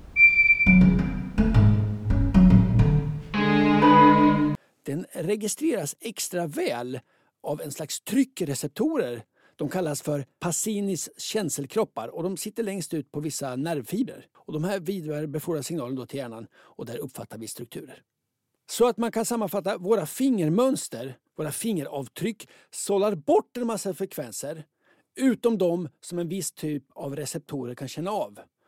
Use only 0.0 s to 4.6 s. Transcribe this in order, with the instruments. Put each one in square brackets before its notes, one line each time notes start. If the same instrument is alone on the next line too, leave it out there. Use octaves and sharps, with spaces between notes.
[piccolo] D7
[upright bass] F#3
C#3
B3
A3
G#2
C#4
F#3
A1
D3
[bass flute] D3 [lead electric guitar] G#3
[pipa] B4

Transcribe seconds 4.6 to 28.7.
den registreras extra väl av en slags tryckreceptorer. De kallas för Passinis känselkroppar och de sitter längst ut på vissa nervfibrer. Och de här vidarebefordrar signalen då till hjärnan och där uppfattar vi strukturer. Så att man kan sammanfatta våra fingermönster, våra fingeravtryck, sållar bort en massa frekvenser utom de som en viss typ av receptorer kan känna av.